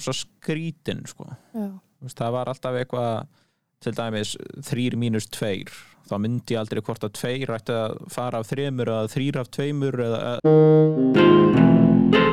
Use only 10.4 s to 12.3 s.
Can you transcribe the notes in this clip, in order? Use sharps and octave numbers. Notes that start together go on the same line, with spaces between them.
D#3
C3
D#2 G#2 F4 C5
F1 B2 E3
G#4 A4 C5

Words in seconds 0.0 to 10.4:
og svo skrítin sko. Veist, það var alltaf eitthvað til dæmis þrýr mínus tveir. Þá myndi ég aldrei hvort að tveir ætti að fara af þremur eða þrýr af tveimur eða,